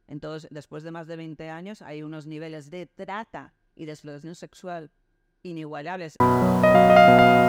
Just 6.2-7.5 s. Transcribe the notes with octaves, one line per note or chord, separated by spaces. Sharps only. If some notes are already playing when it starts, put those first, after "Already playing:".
Already playing: F#2 B2 B5
F#3
D#5
F#3 F5
D#5
F5
B2
F5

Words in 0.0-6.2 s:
entonces después de más de 20 años hay unos niveles de trata y de explotación sexual inigualables